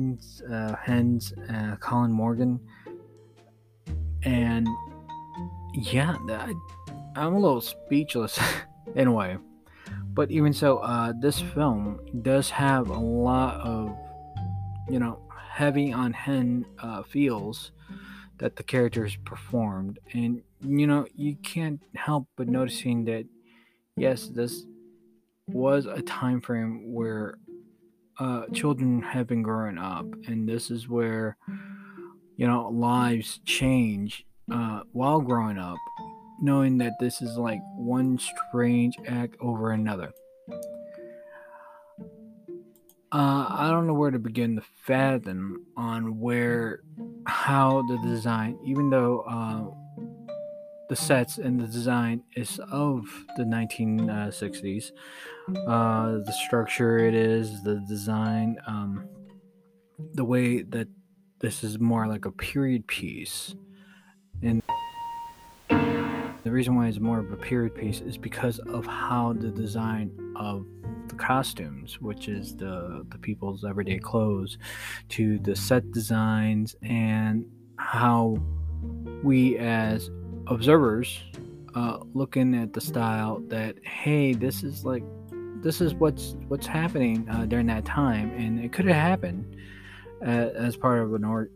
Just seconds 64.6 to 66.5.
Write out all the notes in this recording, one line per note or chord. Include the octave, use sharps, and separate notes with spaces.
A#5
G#1 F#2 D3 A#3 A#4 E7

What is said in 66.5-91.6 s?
the reason why it's more of a period piece is because of how the design of the costumes, which is the the people's everyday clothes, to the set designs and how we as observers uh, looking at the style that hey this is like this is what's what's happening uh, during that time. And it could have happened uh, as part of an or-